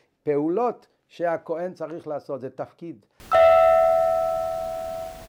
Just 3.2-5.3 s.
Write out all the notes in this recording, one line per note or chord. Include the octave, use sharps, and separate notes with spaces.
E5 F#5 E6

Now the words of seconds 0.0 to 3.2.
פעולות שהכהן צריך לעשות, זה תפקיד.